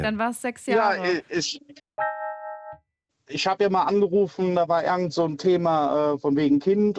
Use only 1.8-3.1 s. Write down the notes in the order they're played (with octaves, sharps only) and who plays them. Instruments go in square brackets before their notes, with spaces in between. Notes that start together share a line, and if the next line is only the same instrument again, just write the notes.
[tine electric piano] D#5 G#5 A5 E6 G6 A#6